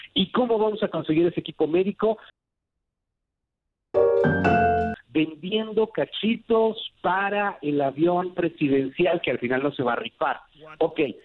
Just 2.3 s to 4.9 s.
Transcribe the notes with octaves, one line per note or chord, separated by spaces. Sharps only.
G4 A#4 C#5 D5
F#2 A#3 G6
F1 A3 F5 F#6 E7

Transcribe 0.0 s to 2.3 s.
¿Y cómo vamos a conseguir ese equipo médico?